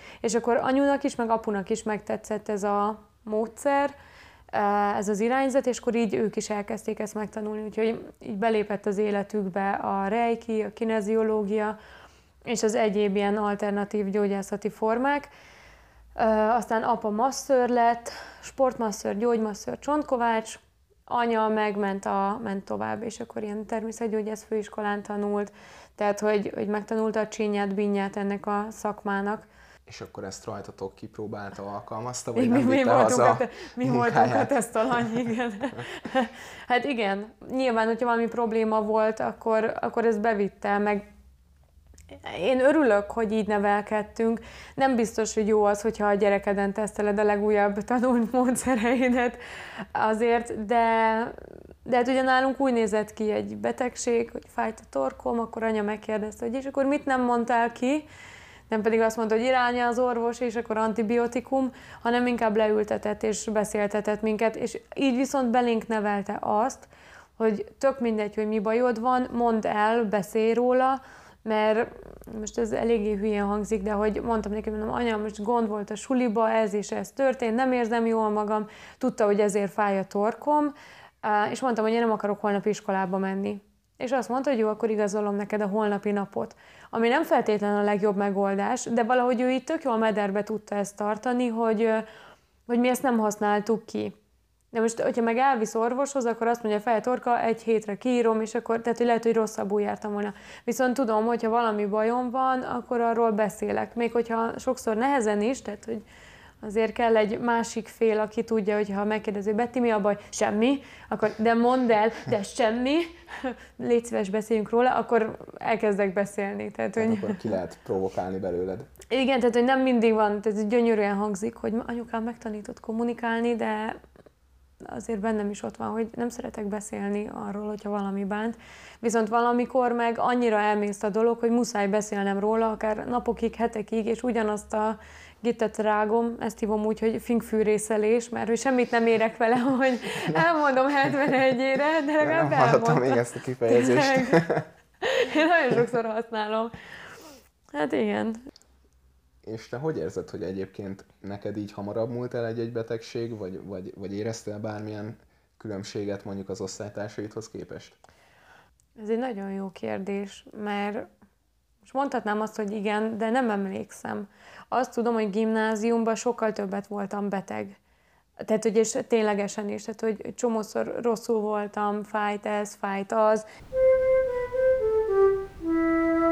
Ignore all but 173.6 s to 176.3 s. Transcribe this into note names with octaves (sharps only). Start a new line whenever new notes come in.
C5
C5
B4
C5
A4
G4
E4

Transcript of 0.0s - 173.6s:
És akkor anyunak is, meg apunak is megtetszett ez a módszer, ez az irányzat, és akkor így ők is elkezdték ezt megtanulni, úgyhogy így belépett az életükbe a reiki, a kineziológia, és az egyéb ilyen alternatív gyógyászati formák. Aztán apa masször lett, sportmasször, gyógymasször, csontkovács, anya megment a, ment tovább, és akkor ilyen természetgyógyász főiskolán tanult, tehát hogy, hogy megtanulta a csinyát, binyát ennek a szakmának és akkor ezt rajtatok kipróbálta, alkalmazta, vagy mi, nem mi, voltunk a, te, mi voltunk a tesztalany, igen. hát igen, nyilván, hogyha valami probléma volt, akkor, akkor ez bevitte, meg én örülök, hogy így nevelkedtünk. Nem biztos, hogy jó az, hogyha a gyerekeden teszteled a legújabb tanult módszereidet azért, de, de hát ugye nálunk úgy nézett ki egy betegség, hogy fájt a torkom, akkor anya megkérdezte, hogy és akkor mit nem mondtál ki, nem pedig azt mondta, hogy irányja az orvos, és akkor antibiotikum, hanem inkább leültetett és beszéltetett minket, és így viszont belénk nevelte azt, hogy tök mindegy, hogy mi bajod van, mondd el, beszélj róla, mert most ez eléggé hülyén hangzik, de hogy mondtam neki, mondom, anya, most gond volt a suliba, ez és ez történt, nem érzem jól magam, tudta, hogy ezért fáj a torkom, és mondtam, hogy én nem akarok holnap iskolába menni. És azt mondta, hogy jó, akkor igazolom neked a holnapi napot. Ami nem feltétlenül a legjobb megoldás, de valahogy ő itt tök jól mederbe tudta ezt tartani, hogy, hogy mi ezt nem használtuk ki. De most, hogyha meg elvisz orvoshoz, akkor azt mondja, fel torka, egy hétre kiírom, és akkor, tehát hogy lehet, hogy rosszabbul jártam volna. Viszont tudom, hogyha valami bajom van, akkor arról beszélek. Még hogyha sokszor nehezen is, tehát hogy Azért kell egy másik fél, aki tudja, hogy ha megkérdezi, Betty, mi a baj? Semmi. Akkor, de mondd el, de semmi. Légy szíves, beszéljünk róla, akkor elkezdek beszélni. Tehát, tehát hogy... akkor ki lehet provokálni belőled. Igen, tehát hogy nem mindig van, tehát gyönyörűen hangzik, hogy anyukám megtanított kommunikálni, de azért bennem is ott van, hogy nem szeretek beszélni arról, hogyha valami bánt. Viszont valamikor meg annyira elmész a dolog, hogy muszáj beszélnem róla, akár napokig, hetekig, és ugyanazt a gittet rágom, ezt hívom úgy, hogy finkfűrészelés, mert hogy semmit nem érek vele, hogy elmondom 71-ére, de legalább Nem hallottam még ezt a kifejezést. Én nagyon sokszor használom. Hát igen. És te hogy érzed, hogy egyébként neked így hamarabb múlt el egy-egy betegség, vagy, vagy, vagy éreztél bármilyen különbséget mondjuk az osztálytársaidhoz képest? Ez egy nagyon jó kérdés, mert most mondhatnám azt, hogy igen, de nem emlékszem. Azt tudom, hogy gimnáziumban sokkal többet voltam beteg. Tehát, hogy és ténylegesen is, tehát, hogy csomószor rosszul voltam, fájt ez, fájt az,